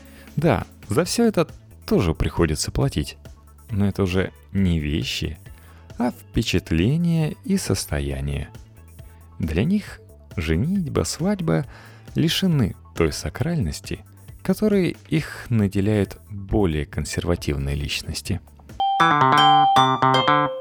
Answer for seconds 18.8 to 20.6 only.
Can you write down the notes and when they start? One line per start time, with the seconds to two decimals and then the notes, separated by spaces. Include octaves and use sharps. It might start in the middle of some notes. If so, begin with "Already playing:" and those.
Already playing: G5
19.00 E3 D6
19.11 D3
19.21 C3
19.32 D3
19.37 G5
19.76 C3 D6
20.02 C3
20.14 C5
20.28 D3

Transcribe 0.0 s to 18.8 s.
Да, за все это тоже приходится платить. Но это уже не вещи, а впечатления и состояние. Для них женитьба, свадьба лишены той сакральности, которой их наделяют более консервативные личности.